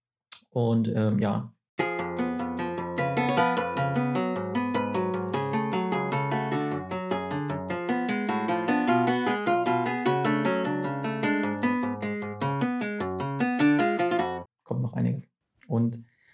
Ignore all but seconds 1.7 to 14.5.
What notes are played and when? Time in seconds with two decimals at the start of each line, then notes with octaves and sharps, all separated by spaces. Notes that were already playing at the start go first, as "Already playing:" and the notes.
1.79 F3 G#4
1.99 F2
2.19 B3
2.39 F2
2.59 F3
2.78 F2
2.98 C#3 B4
3.17 B3 A4
3.29 C#5
3.37 F3 B4
3.57 F2 B4
3.77 C#3
3.96 B3
4.15 F#3
4.36 G#2
4.55 B3
4.74 G#2 B4
4.94 F#3
5.14 G#2
5.34 C#3 G#4
5.53 A3
5.73 F#3
5.92 C#2 G#4
6.12 C#3 A4
6.31 A3 F#4
6.52 D3 F#4
6.71 F#2
6.91 F#3
7.11 F#2 G#4
7.31 D3
7.50 F#2
7.70 F3
7.89 B3
8.09 G#3
8.29 A2 F#4
8.48 F3 F4
8.68 B3 D4
8.87 B2 F4
9.07 B3 F#4
9.26 G#3 G#4
9.46 B1 F4
9.66 B2 F4
9.86 B3 G#4
10.06 C#3 F#4
10.25 A3 D4
10.45 F#3 C#4
10.64 C#2 D4
10.84 C#3
11.04 A3
11.23 G#3 D4
11.43 G#2
11.63 B3
11.83 G#2
12.02 G#3
12.22 G#2
12.41 C#3
12.61 B3
12.81 G#3
13.00 F#2
13.20 C#3
13.40 B3
13.59 D3 D4
13.79 G#3 F4
13.99 F3 F4
14.11 F4
14.19 F2 F#4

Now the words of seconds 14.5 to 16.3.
kommt noch einiges. Und